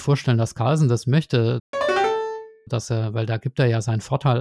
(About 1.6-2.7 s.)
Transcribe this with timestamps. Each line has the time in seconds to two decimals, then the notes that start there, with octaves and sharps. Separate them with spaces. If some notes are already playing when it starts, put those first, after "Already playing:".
1.73 C#5
1.81 D5
1.88 F#4
1.96 G4
2.04 A4